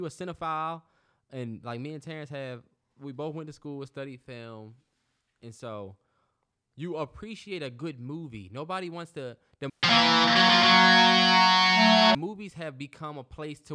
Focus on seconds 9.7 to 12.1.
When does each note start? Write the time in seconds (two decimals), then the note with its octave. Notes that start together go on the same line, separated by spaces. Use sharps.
9.84 F3
9.90 E3 A#3
10.36 F#3
10.49 F3
10.63 F#3
11.77 A3